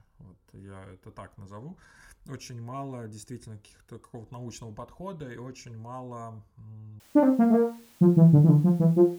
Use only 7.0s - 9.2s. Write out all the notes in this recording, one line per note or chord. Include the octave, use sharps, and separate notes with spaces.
D4
C4
A#3
A3
A#3
F3
E3
D3
E3
D3
F3
E3
F3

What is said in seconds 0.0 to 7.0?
Вот я это так назову. Очень мало действительно каких-то какого-то научного подхода и очень мало